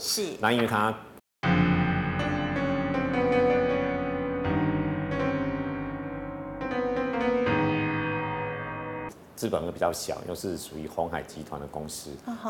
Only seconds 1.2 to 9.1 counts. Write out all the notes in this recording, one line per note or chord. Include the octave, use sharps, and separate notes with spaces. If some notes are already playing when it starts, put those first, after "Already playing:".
F#1 F2 D3 F3
D4
C#4
C4
B3
B3
D4
C#4
G1 G2 D#3
C#4
C4
C4
B3
C4
A#3
B3
A1 G#2 D#3